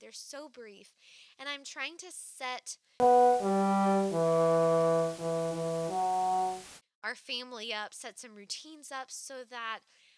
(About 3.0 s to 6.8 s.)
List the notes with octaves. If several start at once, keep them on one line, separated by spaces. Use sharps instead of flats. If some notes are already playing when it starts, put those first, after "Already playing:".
Already playing: B3
G3
E3
E3
E3
F#3